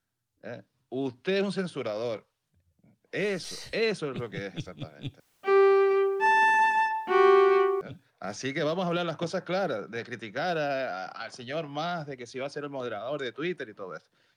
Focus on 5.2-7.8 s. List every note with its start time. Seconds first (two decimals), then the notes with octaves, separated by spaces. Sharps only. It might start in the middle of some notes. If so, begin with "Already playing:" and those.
5.45 G4
6.20 A5
7.08 F#4 G4